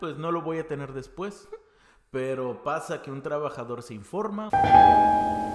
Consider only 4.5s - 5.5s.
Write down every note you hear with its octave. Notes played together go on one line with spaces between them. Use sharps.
G5
G5
G#5